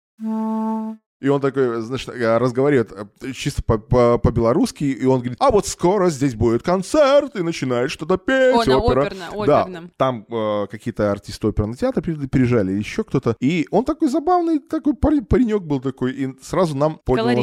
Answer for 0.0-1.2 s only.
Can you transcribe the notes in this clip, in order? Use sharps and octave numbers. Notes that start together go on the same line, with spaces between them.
A3